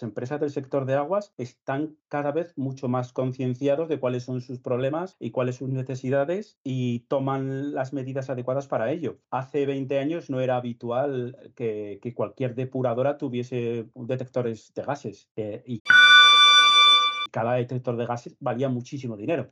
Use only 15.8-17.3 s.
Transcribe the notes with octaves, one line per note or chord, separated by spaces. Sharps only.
D6 F#6